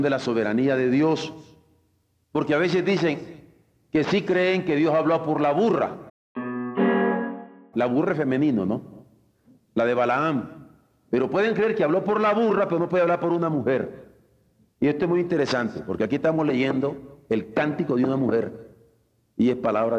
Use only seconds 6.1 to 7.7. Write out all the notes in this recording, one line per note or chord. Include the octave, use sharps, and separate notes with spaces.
B2
G3 A#3 C#4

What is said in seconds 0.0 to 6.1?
de la soberanía de Dios, porque a veces dicen que sí creen que Dios habló por la burra,